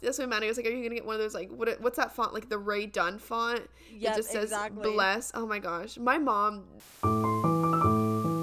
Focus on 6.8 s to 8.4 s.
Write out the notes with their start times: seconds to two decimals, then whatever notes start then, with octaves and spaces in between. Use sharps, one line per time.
7.03 A2 D6
7.24 C6
7.44 E3 D6
7.63 D6
7.73 E6
7.81 A2 D6
8.24 E3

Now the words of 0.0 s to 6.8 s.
That's what Maddie was like. Are you gonna get one of those like what? What's that font? Like the Rae Dunn font? Yep, it just says exactly. bless. Oh my gosh. My mom.